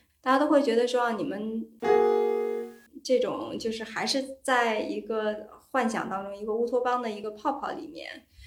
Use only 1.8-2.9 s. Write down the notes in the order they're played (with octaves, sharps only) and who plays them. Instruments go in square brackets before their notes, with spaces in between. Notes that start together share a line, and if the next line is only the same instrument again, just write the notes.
[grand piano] A#3 F#4 G#4